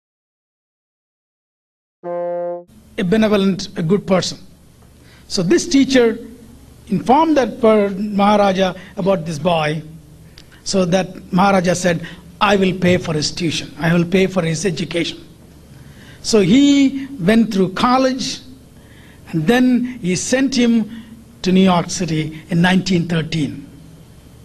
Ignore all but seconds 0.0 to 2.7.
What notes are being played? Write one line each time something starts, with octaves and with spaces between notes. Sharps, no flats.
F3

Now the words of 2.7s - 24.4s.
a benevolent, a good person. So this teacher informed that Maharaja about this boy. So that Maharaja said, I will pay for his tuition. I will pay for his education. So he went through college and then he sent him to New York City in 1913.